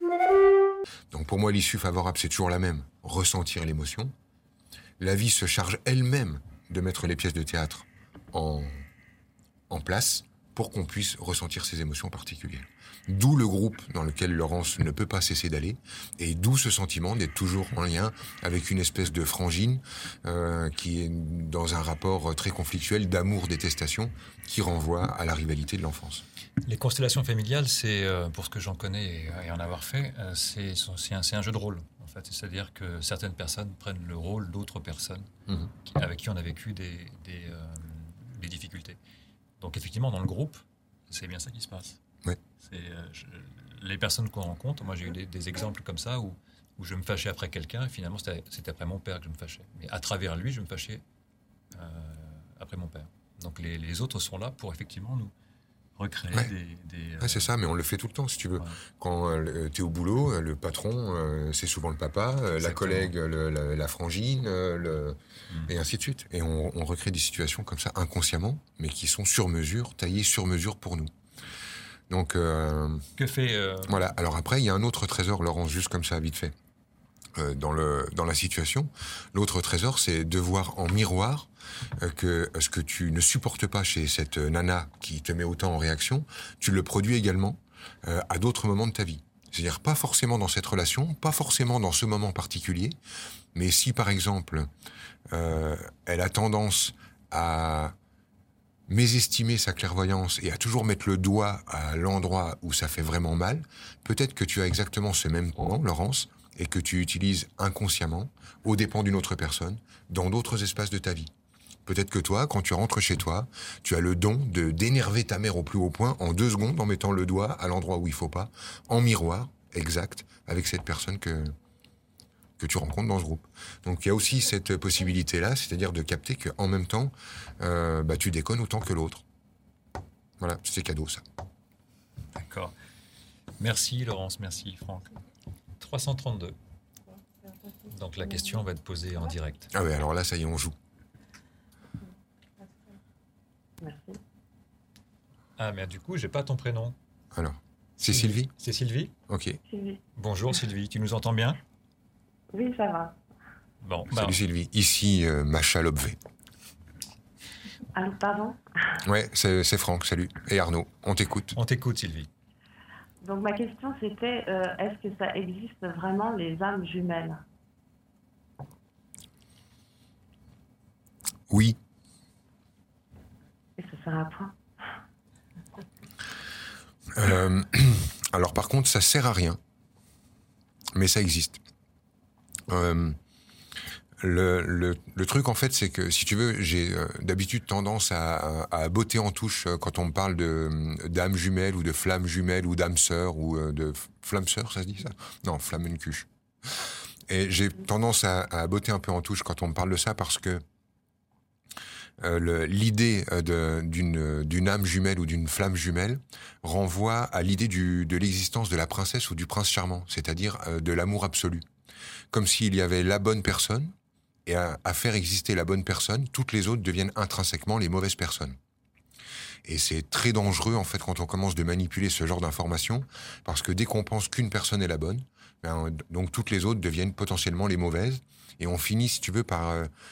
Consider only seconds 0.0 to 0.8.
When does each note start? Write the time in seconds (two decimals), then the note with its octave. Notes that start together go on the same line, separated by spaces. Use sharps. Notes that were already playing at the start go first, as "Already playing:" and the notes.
0.01 F4
0.10 F5
0.19 F#5
0.28 G4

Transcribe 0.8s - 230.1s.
Donc pour moi, l'issue favorable, c'est toujours la même ressentir l'émotion. La vie se charge elle-même de mettre les pièces de théâtre en, en place pour qu'on puisse ressentir ces émotions particulières. D'où le groupe dans lequel Laurence ne peut pas cesser d'aller, et d'où ce sentiment d'être toujours en lien avec une espèce de frangine euh, qui est dans un rapport très conflictuel d'amour-détestation qui renvoie à la rivalité de l'enfance. Les constellations familiales, c'est, euh, pour ce que j'en connais et, en avoir fait, euh, c'est, un, un, jeu de rôle. En fait. C'est-à-dire que certaines personnes prennent le rôle d'autres personnes mhm. avec qui on a vécu des, des, des difficultés. Donc effectivement, dans le groupe, c'est bien ça qui se passe. Euh, les personnes qu'on rencontre. Moi, j'ai eu des, exemples comme ça où, où je me fâchais après quelqu'un et finalement, c'était après mon père que je me fâchais. Mais à travers lui, je me fâchais euh, après mon père. Donc les, les, autres sont là pour effectivement nous recréer des. c'est ça, mais on le fait tout le temps, si tu veux. Quand euh, tu es au boulot, le patron, c'est souvent le papa, la collègue, la, frangine, le, mm. et ainsi de suite. Et on, on recrée des situations comme ça inconsciemment, mais qui sont sur mesure, taillées sur mesure pour nous. Donc, euh, que fait euh, Voilà. Alors après, il y a un autre trésor, Laurence, juste comme ça, vite fait, euh, dans le dans la situation. L'autre trésor, c'est de voir en miroir que ce que tu ne supportes pas chez cette nana qui te met autant en réaction, tu le produis également à d'autres moments de ta vie. C'est-à-dire pas forcément dans cette relation, pas forcément dans ce moment particulier, mais si par exemple elle a tendance à mésestimer sa clairvoyance et à toujours mettre le doigt à l'endroit où ça fait vraiment mal, peut-être que tu as exactement ce même temps, Laurence, et que tu utilises inconsciemment, aux dépens d'une autre personne, dans d'autres espaces de ta vie. Peut-être que toi, quand tu rentres chez toi, tu as le don de d'énerver ta mère au plus haut point en deux secondes en mettant le doigt à l'endroit où il faut pas, en miroir, exact, avec cette personne que, que tu rencontres dans ce groupe. Donc il y a aussi cette possibilité-là, c'est-à-dire de capter qu'en même temps, euh, bah, tu déconnes autant que l'autre. Voilà, c'est cadeau ça. D'accord. Merci Laurence, merci Franck. 332. Donc la question va être posée en direct. Ah oui, alors là, ça y est, on joue. Merci. Ah, mais du coup, j'ai pas ton prénom. Alors C'est Sylvie? C'est Sylvie? Ok. Sylvie. Bonjour Sylvie, tu nous entends bien? Oui, ça va. Bon, Salut Sylvie. Ici, euh, Macha Lobvé. Ah, pardon? Ouais, c'est c'est Franck, salut. Et Arnaud, on t'écoute. on t'écoute Sylvie. Donc ma question c'était, euh, est-ce que ça existe vraiment les âmes jumelles? Oui, Et ça sert à quoi? Euh, alors par contre, ça sert à rien, mais ça existe. Euh, le, truc en fait, c'est que si tu veux, j'ai euh, d'habitude tendance à, à, botter en touche euh, quand on me parle d'âme jumelle ou de flamme jumelle ou d'âme sœur ou de flamme sœur, ça se dit ça? Non, flammencuche. Et j'ai tendance à, à botter un peu en touche quand on me parle de ça parce que l'idée d'une d'une âme jumelle ou d'une flamme jumelle renvoie à l'idée de l'existence de la princesse ou du prince charmant, c'est-à-dire de l'amour absolu. Comme s'il y avait la bonne personne, et à, faire exister la bonne personne, toutes les autres deviennent intrinsèquement les mauvaises personnes. Et c'est très dangereux en fait quand on commence de manipuler ce genre d'informations, parce que dès qu'on pense qu'une personne est la bonne, ben, donc toutes les autres deviennent potentiellement les mauvaises, et on finit, si tu veux, par euh,